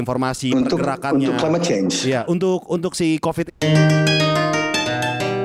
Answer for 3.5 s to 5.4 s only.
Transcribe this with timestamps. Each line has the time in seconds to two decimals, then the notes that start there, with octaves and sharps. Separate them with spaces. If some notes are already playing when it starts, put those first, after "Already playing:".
3.62 D#3
3.75 G4
3.90 G4
4.07 G#5
4.20 D#4
4.35 F4
4.53 A#4
4.74 A5
4.86 B2
5.02 A5
5.20 G3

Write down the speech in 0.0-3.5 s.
informasi untuk pergerakannya? untuk climate change. Iya, untuk untuk si COVID